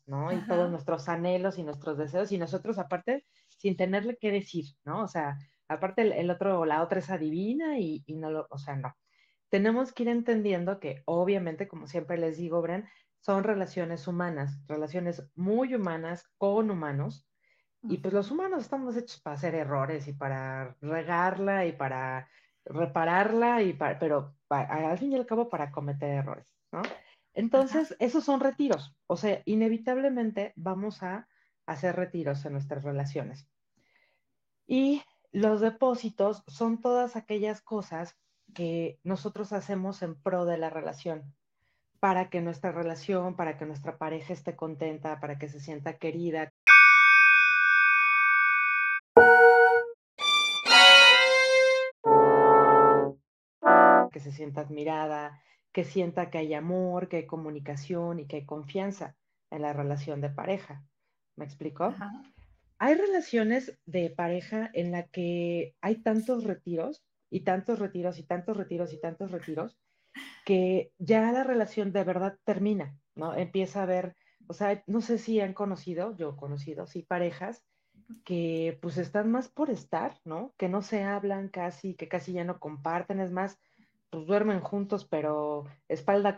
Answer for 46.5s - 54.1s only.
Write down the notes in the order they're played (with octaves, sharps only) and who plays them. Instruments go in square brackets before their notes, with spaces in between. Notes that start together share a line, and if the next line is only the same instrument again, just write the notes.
[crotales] D6 F#6 G6 C#7 D#7
[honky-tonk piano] A#4 [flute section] F#5 F#6
[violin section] D6
C#5 F#5 A#5 B5 D#6 F6
C5
[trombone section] D2 C#3 A4
F#3 B3 D4 E4 F4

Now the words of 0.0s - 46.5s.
¿no? Y todos nuestros anhelos y nuestros deseos, y nosotros aparte, sin tenerle que decir, ¿no? O sea, Aparte, el, otro, la otra es adivina y, no lo, o sea, no. Tenemos que ir entendiendo que, obviamente, como siempre les digo, Bren, son relaciones humanas, relaciones muy humanas con humanos. Y pues los humanos estamos hechos para hacer errores y para regarla y para repararla, y pero al fin y al cabo para cometer errores, ¿no? Entonces, esos son retiros. O sea, inevitablemente vamos a hacer retiros en nuestras relaciones. Y los depósitos son todas aquellas cosas que nosotros hacemos en pro de la relación, para que nuestra relación, para que nuestra pareja esté contenta, para que se sienta querida,